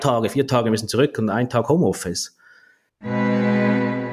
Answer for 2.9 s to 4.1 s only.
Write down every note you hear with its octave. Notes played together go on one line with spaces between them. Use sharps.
B2 G#3 C4 B4